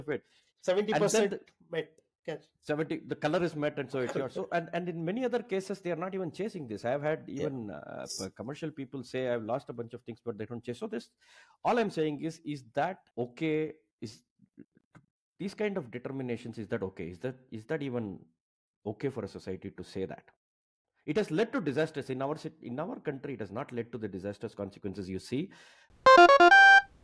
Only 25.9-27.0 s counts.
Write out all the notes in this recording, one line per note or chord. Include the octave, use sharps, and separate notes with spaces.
C5
F4
C#5
F4
G5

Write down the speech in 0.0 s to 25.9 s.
of it. Seventy percent the- catch. 70 the color is met and so it's yours so and, and in many other cases they are not even chasing this i've had even uh, commercial people say i've lost a bunch of things but they don't chase so this all i'm saying is is that okay is these kind of determinations is that okay? Is that is that even okay for a society to say that? It has led to disasters. In our in our country it has not led to the disastrous consequences you see.